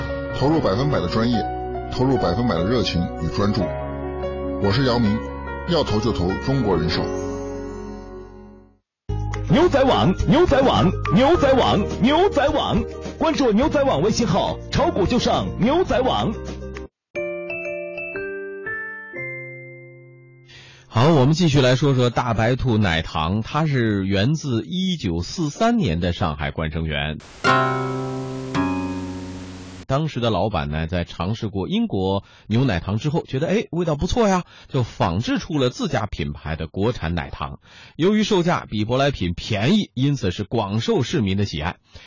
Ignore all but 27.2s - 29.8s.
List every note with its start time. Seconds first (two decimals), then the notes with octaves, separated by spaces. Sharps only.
27.44 C3 G3 C4 F#4 C#5 F5
28.55 F#2 G#5